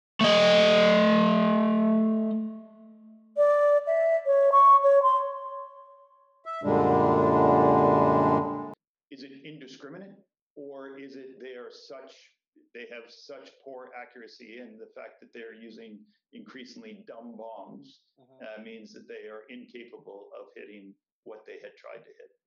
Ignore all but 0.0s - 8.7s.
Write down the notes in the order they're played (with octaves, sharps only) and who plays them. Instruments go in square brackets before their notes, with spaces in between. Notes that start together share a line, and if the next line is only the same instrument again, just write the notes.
[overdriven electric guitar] A3 D#5
[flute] D5
E5
C#5
C#6
C#5
C6
[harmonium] E5
F#2 A#2 D3 G3 G#3 D4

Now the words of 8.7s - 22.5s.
is it indiscriminate or is it they are such they have such poor accuracy, and the fact that they're using increasingly dumb bombs uh, means that they are incapable of hitting what they had tried to hit.